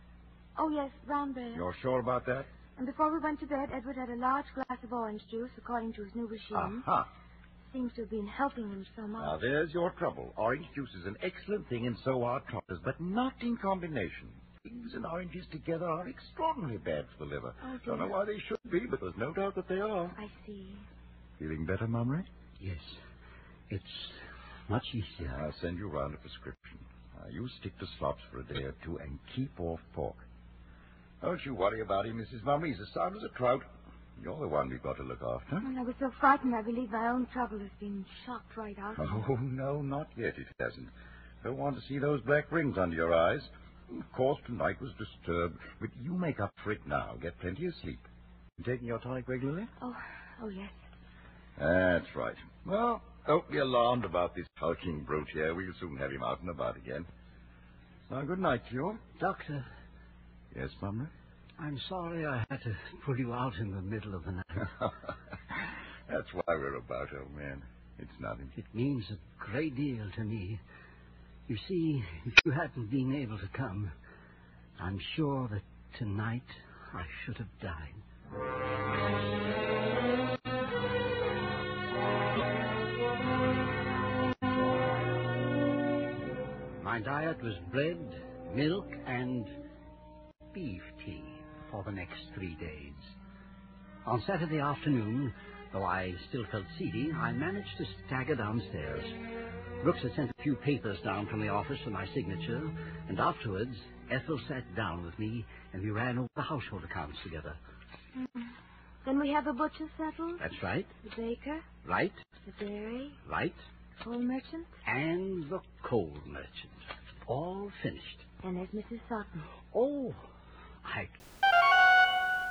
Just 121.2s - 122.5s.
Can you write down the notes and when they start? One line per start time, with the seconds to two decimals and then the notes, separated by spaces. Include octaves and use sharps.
121.43 G5
121.52 F5
121.62 C#6
121.71 F#5